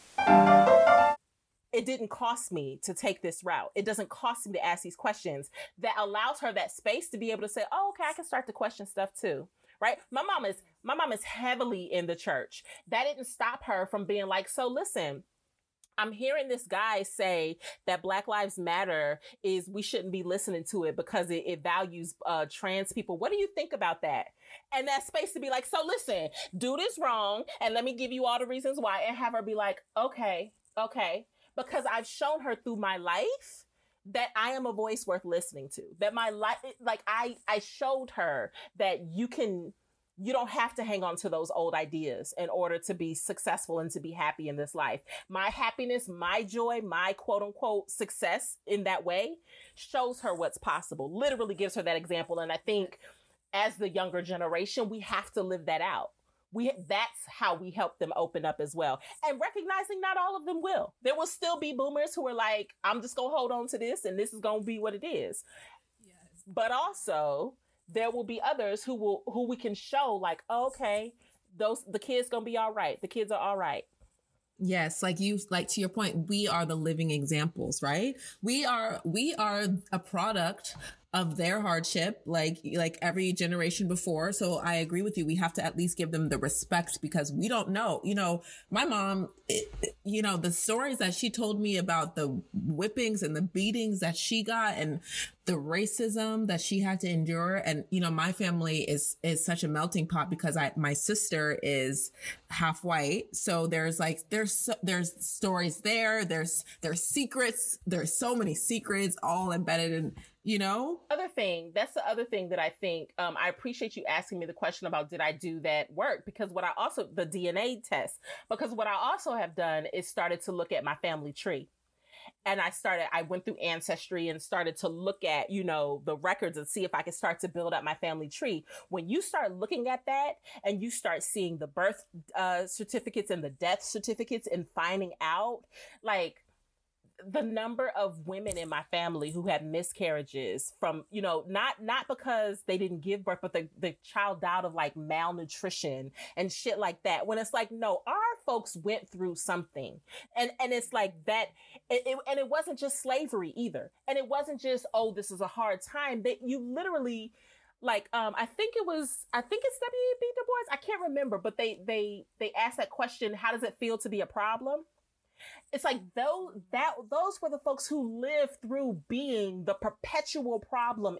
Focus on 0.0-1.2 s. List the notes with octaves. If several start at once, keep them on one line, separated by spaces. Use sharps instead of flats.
G5
E2 D3 G3 F5 A5
D5 F5
C5 E5
D5 F5
A5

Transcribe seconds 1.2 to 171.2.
it didn't cost me to take this route. It doesn't cost me to ask these questions that allows her that space to be able to say, oh, okay, I can start to question stuff too. Right. My mom is, my mom is heavily in the church. That didn't stop her from being like, so listen, I'm hearing this guy say that Black Lives Matter is we shouldn't be listening to it because it, it values uh, trans people. What do you think about that? And that space to be like, so listen, dude this wrong, and let me give you all the reasons why, and have her be like, okay, okay, because I've shown her through my life that I am a voice worth listening to. That my life, like I, I showed her that you can, you don't have to hang on to those old ideas in order to be successful and to be happy in this life. My happiness, my joy, my quote unquote success in that way shows her what's possible, literally gives her that example. And I think as the younger generation, we have to live that out we that's how we help them open up as well and recognizing not all of them will there will still be boomers who are like i'm just gonna hold on to this and this is gonna be what it is yes. but also there will be others who will who we can show like okay those the kids gonna be all right the kids are all right Yes, like you like to your point, we are the living examples, right? We are we are a product of their hardship, like like every generation before. So I agree with you. We have to at least give them the respect because we don't know. You know, my mom, it, you know, the stories that she told me about the whippings and the beatings that she got, and the racism that she had to endure. And you know, my family is is such a melting pot because I my sister is half white, so there's like there's there's stories there. There's there's secrets. There's so many secrets all embedded in you know other thing that's the other thing that i think um, i appreciate you asking me the question about did i do that work because what i also the dna test because what i also have done is started to look at my family tree and I started, I went through ancestry and started to look at, you know, the records and see if I could start to build up my family tree. When you start looking at that and you start seeing the birth uh, certificates and the death certificates and finding out, like, the number of women in my family who had miscarriages from, you know, not not because they didn't give birth, but the, the child died of like malnutrition and shit like that. When it's like, no, our folks went through something. And and it's like that it, it, and it wasn't just slavery either. And it wasn't just, oh, this is a hard time. That you literally like um I think it was I think it's W.E.B. Du Bois. I can't remember, but they they they asked that question, how does it feel to be a problem? It's like those that those were the folks who lived through being the perpetual problem